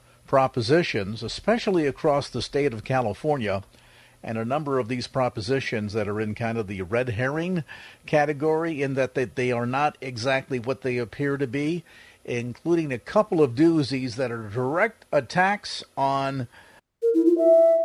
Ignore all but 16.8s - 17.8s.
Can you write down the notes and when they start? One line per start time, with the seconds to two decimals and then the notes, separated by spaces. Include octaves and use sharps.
17.02 A#4
17.14 E4
17.26 F4
17.38 E5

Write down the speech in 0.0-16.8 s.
propositions, especially across the state of California, and a number of these propositions that are in kind of the red herring category, in that they, are not exactly what they appear to be, including a couple of doozies that are direct attacks on